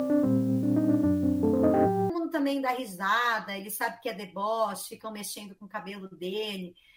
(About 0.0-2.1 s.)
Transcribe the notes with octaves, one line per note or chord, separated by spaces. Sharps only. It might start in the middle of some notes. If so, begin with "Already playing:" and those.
Already playing: C4 D5
D4
A#2 G3 C4
D4
D#4
D4
F#2 F#3 D4
C4
A3 A4
C4 C5
D#4 D#5
G4 G5
A2 F#3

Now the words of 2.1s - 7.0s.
mundo também dá risada, ele sabe que é deboche, ficam mexendo com o cabelo dele.